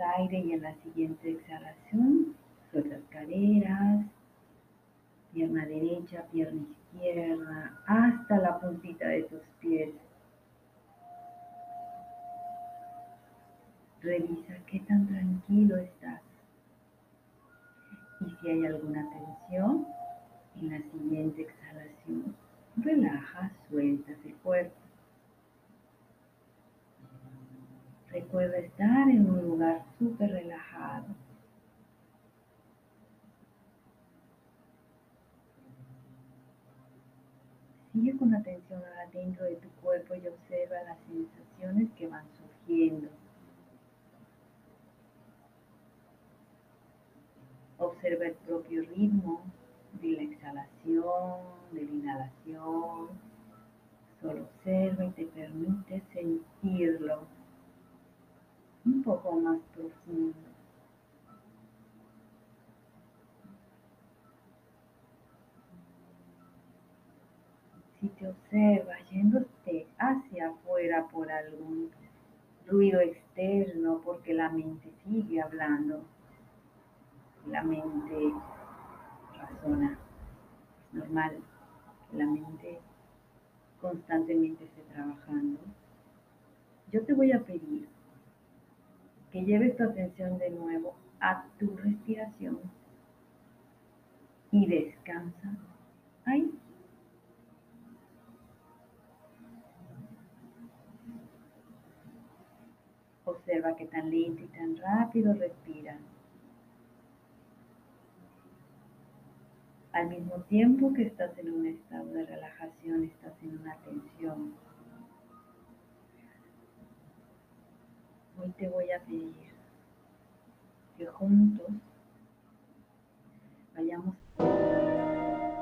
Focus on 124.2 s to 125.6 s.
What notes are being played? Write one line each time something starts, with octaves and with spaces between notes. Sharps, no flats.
A1 A#2 B3 C4 D#4 D5
F5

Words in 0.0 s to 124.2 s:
aire y en la siguiente exhalación sueltas caderas, pierna derecha, pierna izquierda, hasta la puntita de tus pies. Revisa qué tan tranquilo estás. Y si hay alguna tensión, en la siguiente exhalación, relaja, sueltas el cuerpo. Recuerda estar en un lugar súper relajado. Sigue con atención adentro de tu cuerpo y observa las sensaciones que van surgiendo. Observa el propio ritmo de la exhalación, de la inhalación. Solo observa y te permite sentirlo un poco más profundo. Si te observas yéndote hacia afuera por algún ruido externo, porque la mente sigue hablando, la mente razona. Es normal que la mente constantemente esté trabajando. Yo te voy a pedir que lleves tu atención de nuevo a tu respiración y descansa ahí. Observa que tan lento y tan rápido respiras. Al mismo tiempo que estás en un estado de relajación, estás en una tensión. Hoy te voy a pedir que juntos vayamos